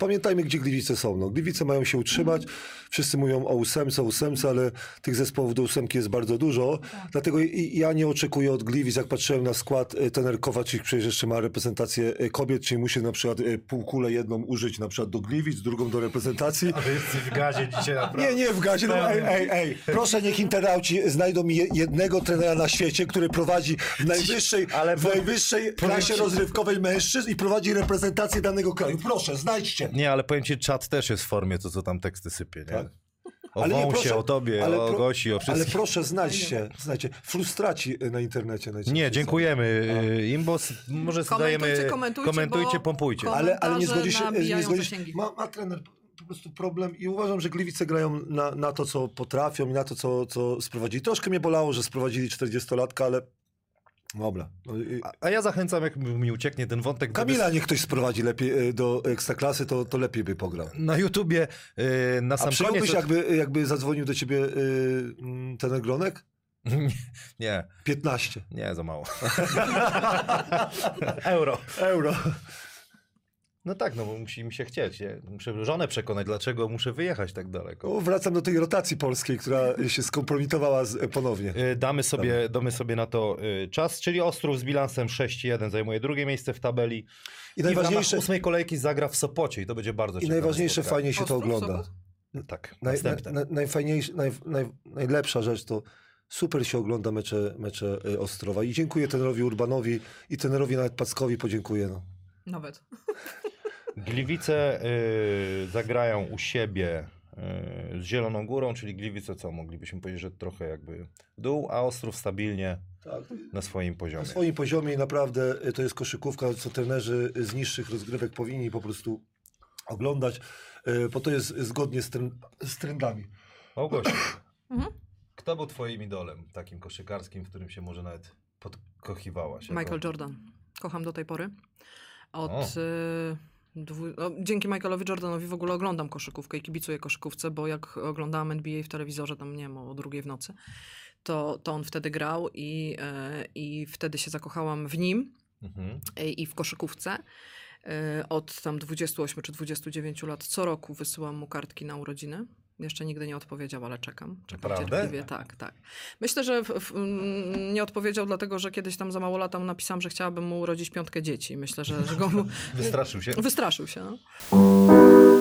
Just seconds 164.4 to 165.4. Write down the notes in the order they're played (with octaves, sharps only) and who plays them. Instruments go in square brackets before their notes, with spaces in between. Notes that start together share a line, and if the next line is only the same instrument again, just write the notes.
[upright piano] G2
G3 B3 D#4